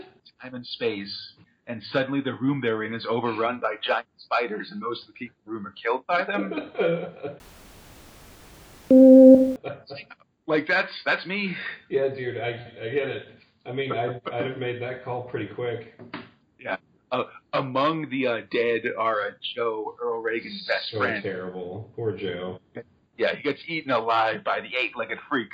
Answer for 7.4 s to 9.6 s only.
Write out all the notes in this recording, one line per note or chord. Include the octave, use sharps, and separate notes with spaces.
C4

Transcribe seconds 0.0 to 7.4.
I'm in space, and suddenly the room they're in is overrun by giant spiders, and most of the people in the room are killed by them,